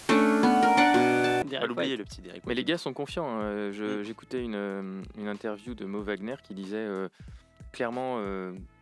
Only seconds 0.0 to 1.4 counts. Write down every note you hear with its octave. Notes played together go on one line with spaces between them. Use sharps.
A3 C#4 D4
B3
A#4
D4 D5 F#5
B2
A5